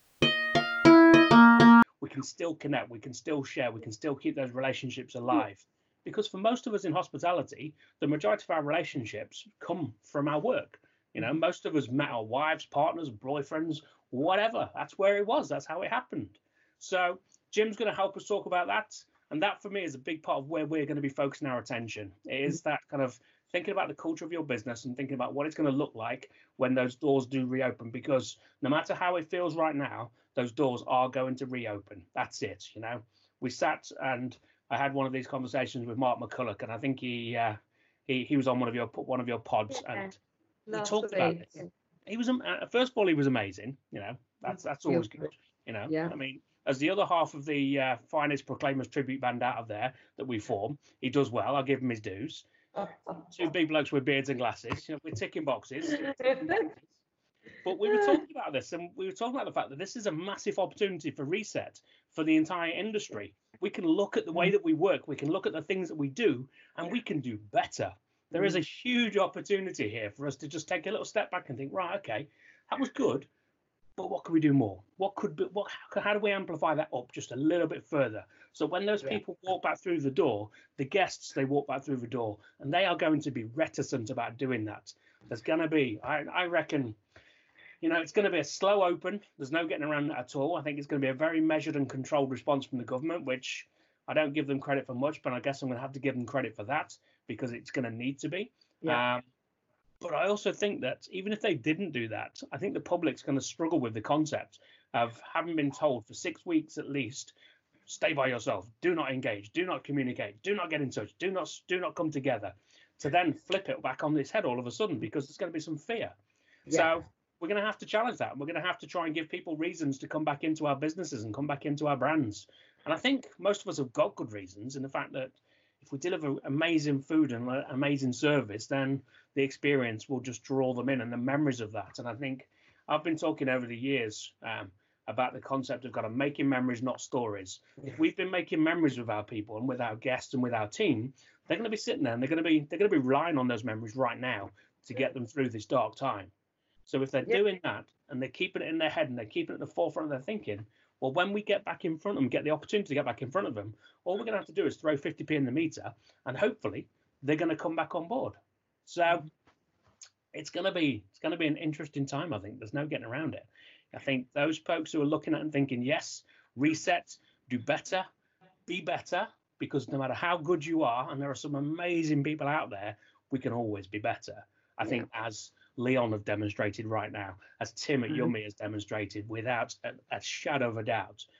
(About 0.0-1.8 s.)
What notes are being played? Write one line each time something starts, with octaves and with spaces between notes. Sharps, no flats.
D#5
F5
E4
D#5
A#3
A#3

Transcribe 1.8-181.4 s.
We can still connect, we can still share, we can still keep those relationships hmm. alive. Because for most of us in hospitality, the majority of our relationships come from our work. You know, hmm. most of us met our wives, partners, boyfriends, whatever. That's where it was. That's how it happened. So Jim's going to help us talk about that. And that for me is a big part of where we're going to be focusing our attention. It is hmm. that kind of thinking about the culture of your business and thinking about what it's going to look like when those doors do reopen. Because no matter how it feels right now, those doors are going to reopen. That's it. You know, we sat and I had one of these conversations with Mark McCulloch, and I think he uh, he he was on one of your one of your pods, yeah. and we talked about it. He was uh, first of all, he was amazing. You know, that's that's always good. You know, yeah. I mean, as the other half of the uh, finest Proclaimers tribute band out of there that we form, he does well. I'll give him his dues. Two big blokes with beards and glasses. You know, we're ticking boxes. but we were talking about this, and we were talking about the fact that this is a massive opportunity for reset for the entire industry. We can look at the way mm. that we work, we can look at the things that we do, and we can do better. There is mm. a huge opportunity here for us to just take a little step back and think, right, okay, that was good, but what could we do more? What could be, what how, how do we amplify that up just a little bit further? So when those Yeah. people walk back through the door, the guests they walk back through the door, and they are going to be reticent about doing that. There's going to be, I, I reckon, you know, it's going to be a slow open. There's no getting around that at all. I think it's going to be a very measured and controlled response from the government, which I don't give them credit for much, but I guess I'm going to have to give them credit for that because it's going to need to be. Yeah. Um, but I also think that even if they didn't do that, I think the public's going to struggle with the concept of having been told for six weeks at least, stay by yourself, do not engage, do not communicate, do not get in touch, do not do not come together, to then flip it back on its head all of a sudden because there's going to be some fear. Yeah. So we're going to have to challenge that. We're going to have to try and give people reasons to come back into our businesses and come back into our brands. And I think most of us have got good reasons in the fact that if we deliver amazing food and uh, amazing service, then the experience will just draw them in and the memories of that. And I think I've been talking over the years um, about the concept of kind of making memories, not stories. If we've been making memories with our people and with our guests and with our team, they're going to be sitting there and they're going to be they're going to be relying on those memories right now to get them through this dark time. So if they're Yeah. doing that and they're keeping it in their head and they're keeping it at the forefront of their thinking, well, when we get back in front of them, get the opportunity to get back in front of them, all we're going to have to do is throw 50p in the meter, and hopefully they're going to come back on board. So it's going to be it's going to be an interesting time. I think there's no getting around it. I think those folks who are looking at and thinking, yes, reset, do better, be better, because no matter how good you are, and there are some amazing people out there, we can always be better. I think as Leon have demonstrated right now, as Tim at Mhm. Yummy has demonstrated, without a, a shadow of a doubt,